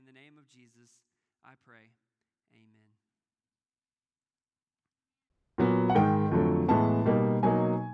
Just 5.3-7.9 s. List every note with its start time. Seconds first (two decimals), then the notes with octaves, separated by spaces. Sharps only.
5.58 A#2 F#3 B3
5.90 F#5
5.95 G#2 D#3 G#3 G5
6.32 F2 D3 F#3 A3
6.68 A2 E3 G#3 B3 A5
7.05 B2 G3 A#3 D#4
7.43 B2 F#3 A#3 D#4 G#5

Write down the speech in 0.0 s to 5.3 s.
In the name of Jesus, I pray. Amen.